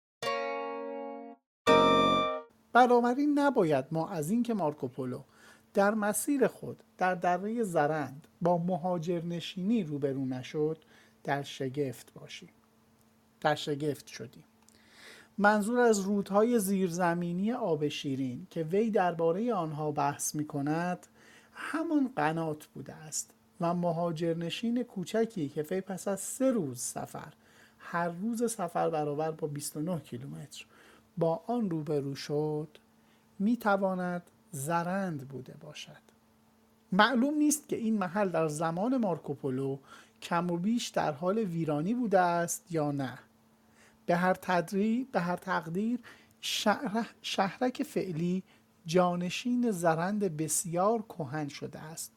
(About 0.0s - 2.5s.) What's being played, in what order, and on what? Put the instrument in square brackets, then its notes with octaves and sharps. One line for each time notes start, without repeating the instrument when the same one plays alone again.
[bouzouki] A#3 C#4
[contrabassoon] F#1 [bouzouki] C4 D#5 [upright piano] A#4 [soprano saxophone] D6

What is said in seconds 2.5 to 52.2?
بنابراین نباید ما از اینکه مارکوپولو در مسیر خود در دره زرند با مهاجرنشینی روبرو نشد در شگفت باشیم. در شگفت شدیم. منظور از رودهای زیرزمینی آب شیرین که وی درباره آنها بحث می کند همان قنات بوده است و مهاجرنشین کوچکی که وی پس از سه روز سفر هر روز سفر برابر با 29 کیلومتر با آن روبرو شد می تواند زرند بوده باشد. معلوم نیست که این محل در زمان مارکوپولو کم و بیش در حال ویرانی بوده است یا نه. به هر تدری به هر تقدیر شهرک فعلی جانشین زرند بسیار کهن شده است.